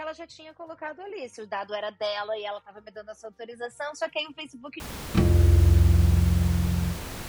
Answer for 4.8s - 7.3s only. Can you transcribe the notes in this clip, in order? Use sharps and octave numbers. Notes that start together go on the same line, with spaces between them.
C2 F2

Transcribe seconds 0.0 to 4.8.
ela já tinha colocado ali. Se o dado era dela e ela estava me dando essa autorização, só que aí o Facebook